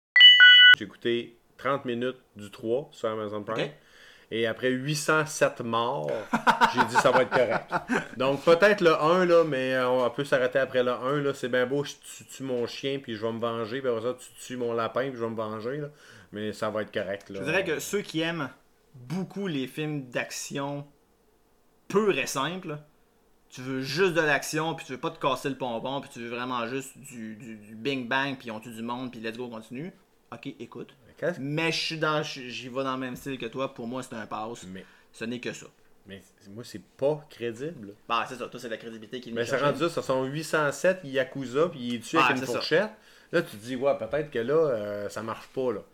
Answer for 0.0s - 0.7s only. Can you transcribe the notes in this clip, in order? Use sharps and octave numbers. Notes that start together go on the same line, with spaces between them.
B6 F#7
F#6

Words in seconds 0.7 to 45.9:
J'ai écouté 30 minutes du 3 sur Amazon Prime. Et après 807 morts, j'ai dit ça va être correct. Donc peut-être le 1 là, mais euh, on peut s'arrêter après le 1 là. C'est bien beau, tu tues mon chien puis je vais me venger. Puis après ça, tu tues mon lapin puis je vais me venger. Mais ça va être correct. Je dirais que ceux qui aiment beaucoup les films d'action purs et simples, tu veux juste de l'action, puis tu veux pas te casser le pompon, puis tu veux vraiment juste du bing bang, puis on tue du monde, puis let's go, continue. Ok, écoute. Mais je suis dans, j'y vais dans le même style que toi. Pour moi, c'est un pass. Mais, Ce n'est que ça. mais moi, c'est pas crédible. Bah, c'est ça. Toi, c'est la crédibilité qui Mais c'est rendu ça, sont 807 Yakuza, puis il est tué Ah, avec une ça. fourchette. Là, tu te dis, ouais, peut-être que là, euh, ça marche pas, là.